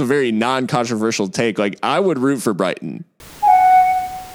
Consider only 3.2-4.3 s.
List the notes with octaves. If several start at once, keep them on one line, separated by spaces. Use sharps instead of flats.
G#5
F#5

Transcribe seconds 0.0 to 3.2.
very non-controversial take. Like I would root for Brighton